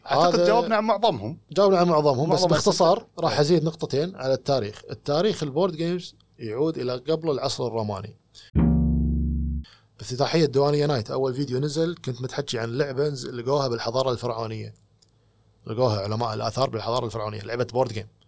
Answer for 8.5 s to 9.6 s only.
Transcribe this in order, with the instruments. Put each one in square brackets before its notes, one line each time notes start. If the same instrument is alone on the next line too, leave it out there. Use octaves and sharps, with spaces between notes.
[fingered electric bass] C#2 E3 F#3 A#3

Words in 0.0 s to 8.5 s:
أعتقد هذا- جاوبنا عن معظمهم جاوبنا عن معظمهم بس باختصار. راح أزيد نقطتين على التاريخ التاريخ ال board games يعود إلى قبل العصر الروماني